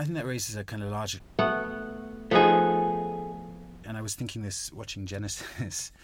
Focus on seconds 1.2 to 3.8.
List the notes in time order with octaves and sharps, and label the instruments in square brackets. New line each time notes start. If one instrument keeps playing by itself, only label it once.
[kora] A3 B3 F#5
[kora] F3 B3 D#4 [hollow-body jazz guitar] A3 G#4